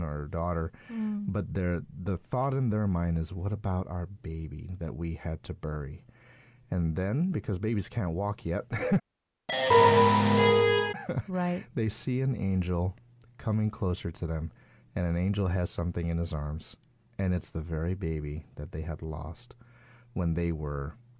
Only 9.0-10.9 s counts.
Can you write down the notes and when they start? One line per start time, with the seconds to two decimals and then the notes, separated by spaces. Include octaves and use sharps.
9.50 C5 E5
9.70 G#2 B3 A#4 B5
10.37 G#4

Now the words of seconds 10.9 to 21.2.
Right. they see an angel coming closer to them, and an angel has something in his arms, and it's the very baby that they had lost when they were